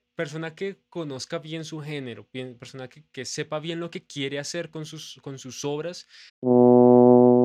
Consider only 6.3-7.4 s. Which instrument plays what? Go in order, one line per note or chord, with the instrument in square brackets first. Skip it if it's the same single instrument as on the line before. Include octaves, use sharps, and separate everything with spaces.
[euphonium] B2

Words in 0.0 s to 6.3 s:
persona que conozca bien su género, bien, persona que, sepa bien lo que quiere hacer con sus, obras,